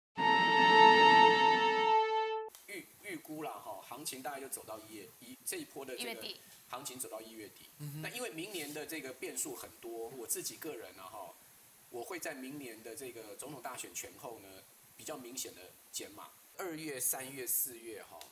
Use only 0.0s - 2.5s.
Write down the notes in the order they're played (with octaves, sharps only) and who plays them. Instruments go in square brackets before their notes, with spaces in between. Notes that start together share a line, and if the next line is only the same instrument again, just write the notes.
[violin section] A4 [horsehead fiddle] A#5